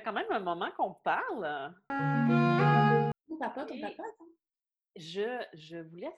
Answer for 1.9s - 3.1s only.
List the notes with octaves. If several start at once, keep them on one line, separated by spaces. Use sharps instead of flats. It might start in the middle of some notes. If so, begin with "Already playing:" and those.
Already playing: C#4
D3
A#3
D3 F4
F3
D3 G#4
A3
A#4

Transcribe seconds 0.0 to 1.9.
quand même un moment qu'on parle.